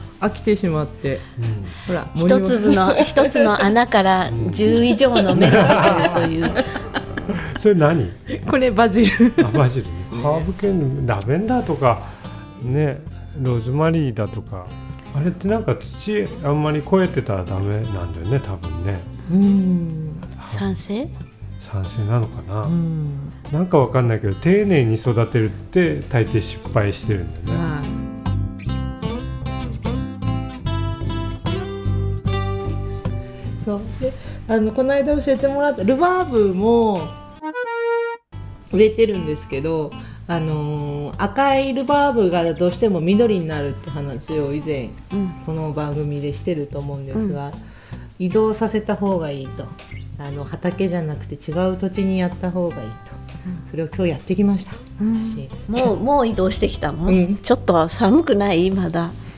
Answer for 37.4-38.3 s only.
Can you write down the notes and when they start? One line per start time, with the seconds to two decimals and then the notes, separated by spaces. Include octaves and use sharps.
37.42 D#4
37.54 B4
37.65 A#4